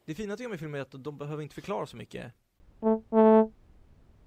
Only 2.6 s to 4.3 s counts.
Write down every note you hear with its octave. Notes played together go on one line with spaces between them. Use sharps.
A3
A3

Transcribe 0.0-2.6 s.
Det fina tycker jag med filmen är att de behöver inte förklara så mycket.